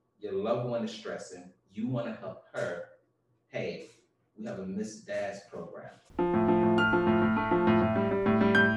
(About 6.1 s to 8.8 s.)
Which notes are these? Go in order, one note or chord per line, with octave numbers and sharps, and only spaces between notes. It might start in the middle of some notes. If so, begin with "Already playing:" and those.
F3
A2
F3
A2
A3 F6
F3
A2
A2
A3
F3
A2
A2
G3
G3
A2
G3
A2 G6